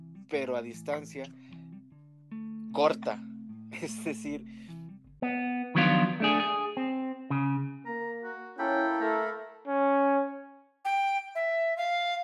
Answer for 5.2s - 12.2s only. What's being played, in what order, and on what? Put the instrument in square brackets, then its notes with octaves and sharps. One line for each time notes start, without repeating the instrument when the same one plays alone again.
[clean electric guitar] B3
D#3 F3 F#3 B3 D4 F4
A3 D4 G#4
G#4
C4
C#3
[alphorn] A#3 [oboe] A#5
[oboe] F#4
[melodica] A#3 A4 B5 [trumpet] C#4 [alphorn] E4 [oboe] G5
[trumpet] A3 [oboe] A#4
[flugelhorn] C#4
[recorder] G5
E5
F5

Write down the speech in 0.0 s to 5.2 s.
pero a distancia corta. Es decir,